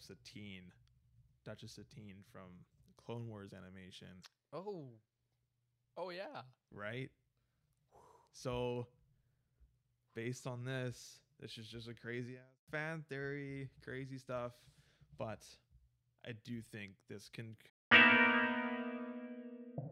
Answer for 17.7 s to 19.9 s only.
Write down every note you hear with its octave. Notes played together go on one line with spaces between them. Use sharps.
A#3 B3 D#4 A#4 E5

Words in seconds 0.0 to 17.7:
Satine, Duchess Satine from Clone Wars animation, oh, oh yeah. right? So, based on this, this is just a crazy ass fan theory, crazy stuff, but I do think this can